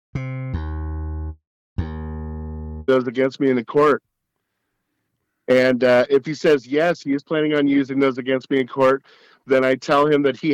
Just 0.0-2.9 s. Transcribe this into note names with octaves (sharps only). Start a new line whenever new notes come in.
C3
D#2
D#2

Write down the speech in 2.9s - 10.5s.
those against me in the court. And uh, if he says yes, he is planning on using those against me in court, then I tell him that he